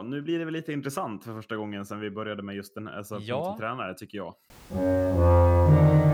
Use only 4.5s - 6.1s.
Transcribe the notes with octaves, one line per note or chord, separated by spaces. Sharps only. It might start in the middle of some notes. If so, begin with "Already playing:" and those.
F#2
F2
D3 D#3